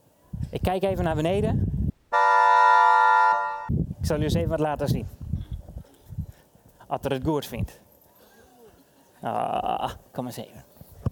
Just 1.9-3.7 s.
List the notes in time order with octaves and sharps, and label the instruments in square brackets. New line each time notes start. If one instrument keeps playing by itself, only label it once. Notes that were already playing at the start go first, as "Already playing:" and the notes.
[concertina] B4 D5 F5 A5 A#5